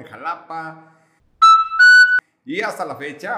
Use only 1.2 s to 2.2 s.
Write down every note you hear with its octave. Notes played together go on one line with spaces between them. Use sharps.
E6
F#6